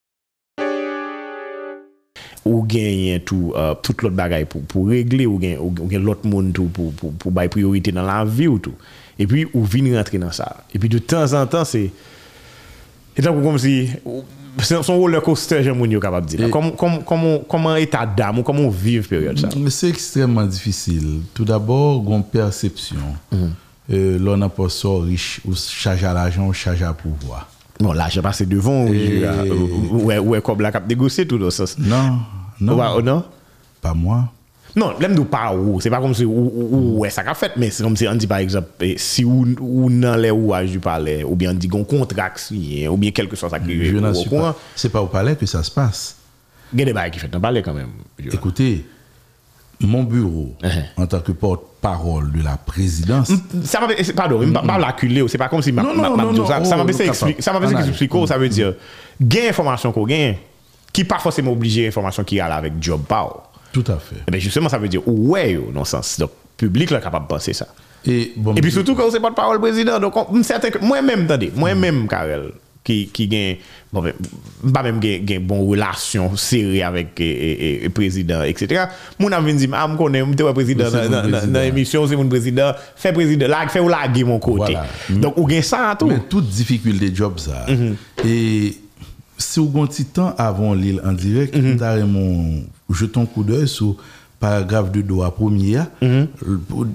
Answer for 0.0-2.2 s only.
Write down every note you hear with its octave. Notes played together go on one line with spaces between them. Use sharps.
D4 G4 G#4 C#5 D5